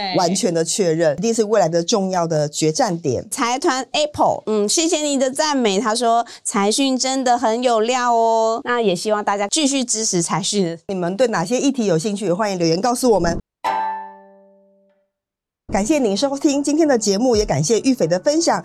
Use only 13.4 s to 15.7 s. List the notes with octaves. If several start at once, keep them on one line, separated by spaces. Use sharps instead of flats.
G3 A5 B5